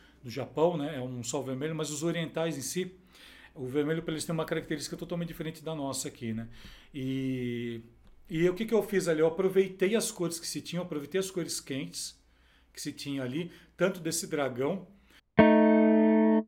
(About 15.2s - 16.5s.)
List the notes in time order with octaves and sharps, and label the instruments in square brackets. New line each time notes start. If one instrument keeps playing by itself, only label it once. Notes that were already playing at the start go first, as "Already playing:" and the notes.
[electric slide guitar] A3 D#4